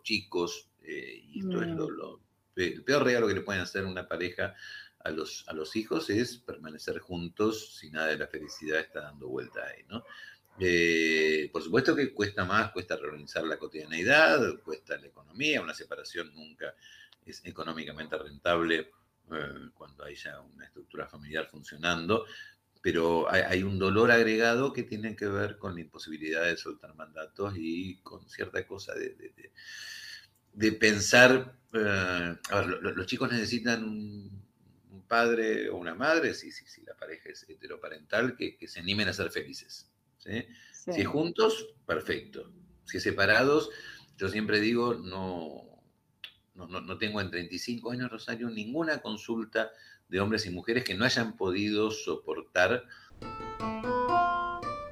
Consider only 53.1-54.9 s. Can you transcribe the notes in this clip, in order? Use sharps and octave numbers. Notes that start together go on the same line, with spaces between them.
A4
A4
A3
B3
F4
D5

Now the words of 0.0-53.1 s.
chicos, eh, y esto es lo, mm el peor regalo que le pueden hacer una pareja a los, a los hijos es permanecer juntos si nada de la felicidad está dando vuelta ahí, ¿no? Eh, por supuesto que cuesta más, cuesta reorganizar la cotidianeidad, cuesta la economía, una separación nunca es económicamente rentable eh, cuando hay ya una estructura familiar funcionando, pero hay, un dolor agregado que tiene que ver con la imposibilidad de soltar mandatos y con cierta cosa de de pensar, eh, los chicos necesitan un, padre o una madre, si, si, si, la pareja es heteroparental, que se animen a ser felices. ¿Sí? Si juntos, perfecto. Si separados, yo siempre digo, no, no, no, tengo en 35 años, Rosario, ninguna consulta de hombres y mujeres que no hayan podido soportar